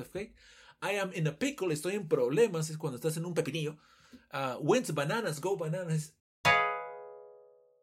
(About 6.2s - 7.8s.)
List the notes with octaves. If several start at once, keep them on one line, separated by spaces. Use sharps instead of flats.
G#4 B4 C#5 D#5 F5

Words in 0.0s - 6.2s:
of cake. I am in a pickle, estoy en problemas, es cuando estás en un pepinillo. Uh, went bananas, go bananas,